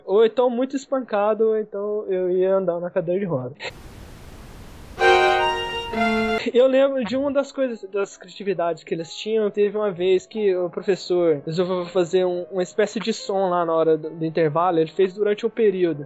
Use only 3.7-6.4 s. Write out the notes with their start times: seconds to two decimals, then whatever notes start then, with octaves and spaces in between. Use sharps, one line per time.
5.00 F#4 A#4 C5 D#5 F#5 G5
5.42 A#4 A#5
5.91 A3 F5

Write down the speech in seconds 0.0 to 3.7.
Ou então muito espancado, ou então eu ia andar na cadeira de roda.